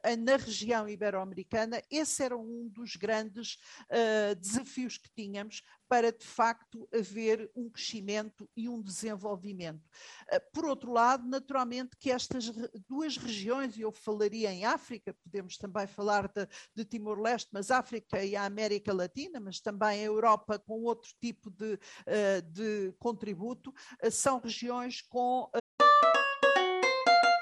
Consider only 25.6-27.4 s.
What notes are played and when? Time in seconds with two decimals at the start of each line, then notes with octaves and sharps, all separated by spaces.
25.80 D5
26.03 E5
26.14 C#5
26.43 C#5
26.56 F#4
26.83 C5
27.06 F5
27.23 F5